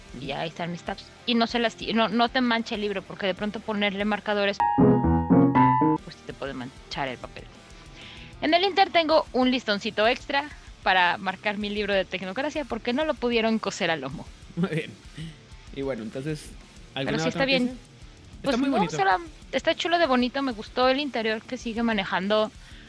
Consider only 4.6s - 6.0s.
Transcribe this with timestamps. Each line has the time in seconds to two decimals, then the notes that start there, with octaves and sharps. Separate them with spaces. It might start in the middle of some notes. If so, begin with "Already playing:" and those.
Already playing: G#5 A#5
4.78 C3 F3 G#3 B3
5.04 E2
5.30 C3 F3 A#3 C#4
5.55 C3 A5 B5
5.81 D#3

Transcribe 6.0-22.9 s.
pues te puede manchar el papel. En el Inter tengo un listoncito extra para marcar mi libro de tecnocracia porque no lo pudieron coser al lomo. Muy bien. Y bueno, entonces. ¿alguna Pero sí está bien. Pues está muy no, bonito. será- está chulo de bonito, me gustó el interior que sigue manejando